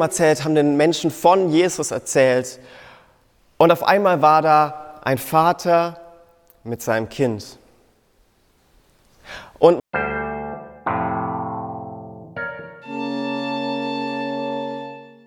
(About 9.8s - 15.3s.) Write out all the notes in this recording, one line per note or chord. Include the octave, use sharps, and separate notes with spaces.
D2 G3 C5
F2 A2 C3
A#4 C#5 D5
C#3 A#3 C#4 A5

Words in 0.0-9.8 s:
erzählt, haben den Menschen von Jesus erzählt. Und auf einmal war da ein Vater mit seinem Kind. Und